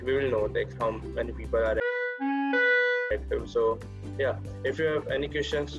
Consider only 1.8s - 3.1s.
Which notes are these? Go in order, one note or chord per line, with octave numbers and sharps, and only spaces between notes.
B4
C#4
B4